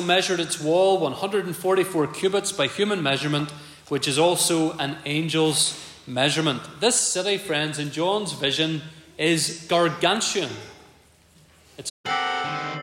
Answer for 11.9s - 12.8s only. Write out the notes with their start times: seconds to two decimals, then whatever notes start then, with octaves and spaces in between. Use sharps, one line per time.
12.06 C4 G4 A4 A#4 F#5 E6 C7 F#7
12.45 D3 D#3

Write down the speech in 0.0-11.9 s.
measured its wall 144 cubits by human measurement, which is also an angel's measurement. This city, friends, in John's vision, is gargantuan. It's